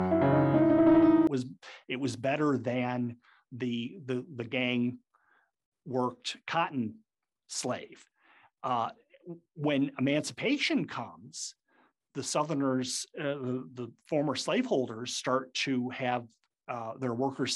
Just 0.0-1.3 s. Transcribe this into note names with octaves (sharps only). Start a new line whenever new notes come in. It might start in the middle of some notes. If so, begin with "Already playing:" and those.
Already playing: F#2 F#4
E4
C#3 E3
D#4
A2 D#4
E4
D#4
E4
E3 D#4
E4
D#4